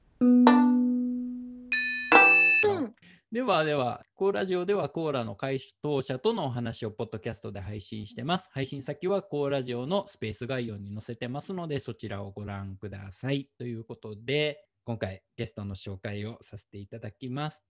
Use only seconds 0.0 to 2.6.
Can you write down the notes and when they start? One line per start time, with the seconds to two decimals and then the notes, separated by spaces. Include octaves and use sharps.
0.21 B3
0.47 D4
1.72 A6 D#7
2.12 E3 G4 E7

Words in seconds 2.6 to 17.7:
うんうんではでは、コーラジオではコーラの開当者とのお話をポッドキャストで配信してます。配信先はコーラジオのスペース概要に載せてますので、そちらをご覧ください。ということで、今回ゲストの紹介をさせていただきます。